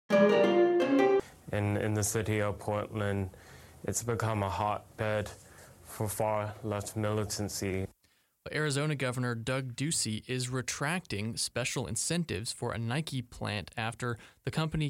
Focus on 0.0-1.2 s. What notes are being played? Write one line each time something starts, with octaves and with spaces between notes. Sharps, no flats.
G#3 D5
G3 A#4
F4
C#4 C5
G4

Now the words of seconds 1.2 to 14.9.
in, in the city of Portland, it's become a hotbed for far left militancy. Arizona Governor Doug Ducey is retracting special incentives for a Nike plant after the company